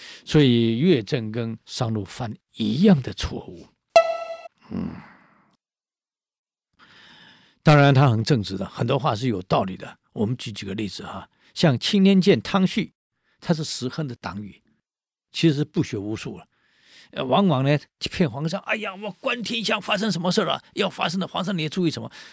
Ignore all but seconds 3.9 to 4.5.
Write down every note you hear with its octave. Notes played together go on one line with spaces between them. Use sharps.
E5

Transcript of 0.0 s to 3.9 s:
所以岳正跟商禄犯一样的错误。